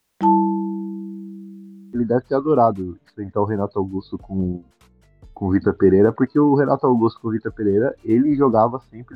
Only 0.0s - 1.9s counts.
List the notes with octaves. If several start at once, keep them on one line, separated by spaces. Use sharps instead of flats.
G3 E4 A5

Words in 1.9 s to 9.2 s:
ele deve ter adorado enfrentar o Renato Augusto com, com o Vitor Pereira, porque o Renato Augusto com o Vitor Pereira, ele jogava sempre